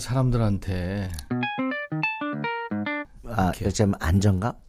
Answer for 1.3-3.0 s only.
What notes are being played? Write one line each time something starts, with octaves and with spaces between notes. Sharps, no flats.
B2
G#5
C4
D5
D#3
A5
D4
D2
A#4
G#2
D4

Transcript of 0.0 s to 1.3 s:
사람들한테